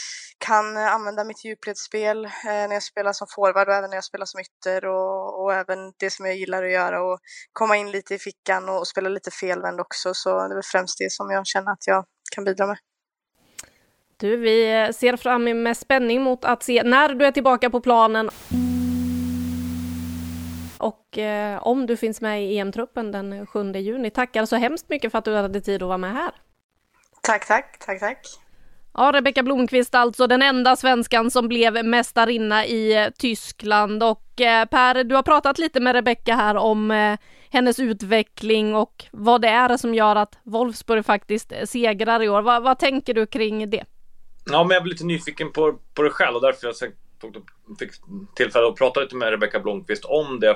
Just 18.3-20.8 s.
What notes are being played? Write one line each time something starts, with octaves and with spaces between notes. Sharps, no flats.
F2 B3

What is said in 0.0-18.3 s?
kan använda mitt djupledsspel eh, när jag spelar som forward och även när jag spelar som ytter och, och även det som jag gillar att göra och komma in lite i fickan och, och spela lite felvänd också. Så det är väl främst det som jag känner att jag kan bidra med. Du, vi ser fram med spänning mot att se när du är tillbaka på planen